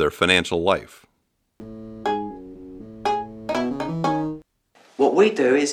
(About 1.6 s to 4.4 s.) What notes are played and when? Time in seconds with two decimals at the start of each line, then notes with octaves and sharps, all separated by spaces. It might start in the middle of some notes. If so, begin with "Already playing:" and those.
Already playing: A2
2.05 G#2 G#4
2.30 F#2
2.54 F#2
2.80 A2
3.05 G#4
3.49 D#4
3.55 B2 E4
3.71 C#3
3.80 D#4
3.88 E3
4.04 D#3 C#4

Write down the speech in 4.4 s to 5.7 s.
What we do is